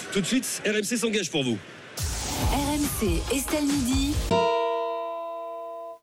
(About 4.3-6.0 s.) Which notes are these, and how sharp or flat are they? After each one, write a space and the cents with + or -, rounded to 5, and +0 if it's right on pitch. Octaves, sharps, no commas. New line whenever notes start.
E4 +35 A#4 +5